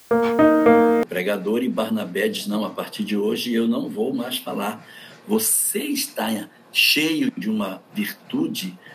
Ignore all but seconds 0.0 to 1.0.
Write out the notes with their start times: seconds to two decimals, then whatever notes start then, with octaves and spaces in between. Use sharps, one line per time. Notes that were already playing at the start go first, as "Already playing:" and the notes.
0.11 A#3
0.39 D#4
0.66 A#3